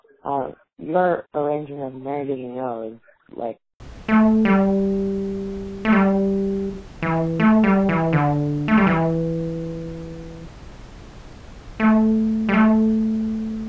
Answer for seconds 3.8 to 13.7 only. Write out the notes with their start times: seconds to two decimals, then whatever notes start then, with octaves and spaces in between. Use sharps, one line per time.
4.08 A3
4.45 G3
5.85 A3
5.92 G3
7.02 E3
7.40 A3
7.64 G3
7.89 E3
8.13 D3
8.68 A3
8.77 G3
8.87 E3
11.80 A3
12.49 G3
12.54 A3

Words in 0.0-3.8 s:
uh, your arrangement of Mary Know is like